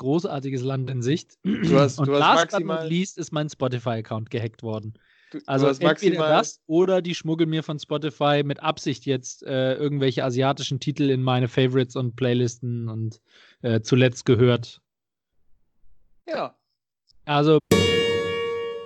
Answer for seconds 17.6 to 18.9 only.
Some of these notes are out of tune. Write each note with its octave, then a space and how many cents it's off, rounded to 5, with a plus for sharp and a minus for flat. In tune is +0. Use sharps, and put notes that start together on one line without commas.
A#4 +0 C#5 +25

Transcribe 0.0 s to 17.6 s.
großartiges Land in Sicht. du hast, und du hast last but maximal. not least ist mein Spotify-Account gehackt worden. Du, Also du hast entweder maximal. das oder die schmuggeln mir von Spotify mit Absicht jetzt äh, irgendwelche asiatischen Titel in meine Favorites und Playlisten und äh, zuletzt gehört. Ja. Also